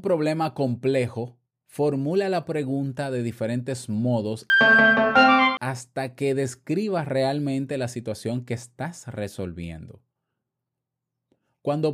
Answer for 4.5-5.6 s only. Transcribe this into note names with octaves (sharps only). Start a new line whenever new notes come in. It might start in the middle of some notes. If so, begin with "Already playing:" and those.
Already playing: G6
A3
A3
A3
C4 F6
D6
C6